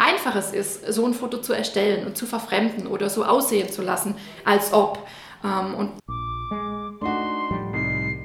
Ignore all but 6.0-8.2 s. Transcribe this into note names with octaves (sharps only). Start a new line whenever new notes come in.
A#1 D6
G#3
A3 D4 D#4 F#4 C6
A2 F3 G3
C2 D#4 C7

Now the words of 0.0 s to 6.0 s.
einfach es ist, so ein Foto zu erstellen und zu verfremden oder so aussehen zu lassen, als ob. Ähm, und